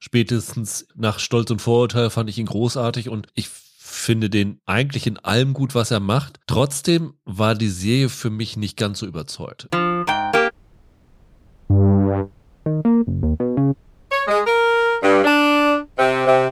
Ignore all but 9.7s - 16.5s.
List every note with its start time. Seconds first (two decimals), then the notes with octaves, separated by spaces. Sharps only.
9.72 F3
10.07 G#2 G5
10.33 A#3 G4
11.70 G2
12.66 D#3
12.85 A#3
13.07 F#1
13.23 D#2
13.40 B2
13.57 C#3
14.12 C#5
14.28 G#3
14.47 A#4
15.03 G2
15.24 D4
15.98 C3
16.26 C3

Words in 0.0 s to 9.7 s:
Spätestens nach Stolz und Vorurteil fand ich ihn großartig und ich finde den eigentlich in allem gut, was er macht. Trotzdem war die Serie für mich nicht ganz so überzeugt.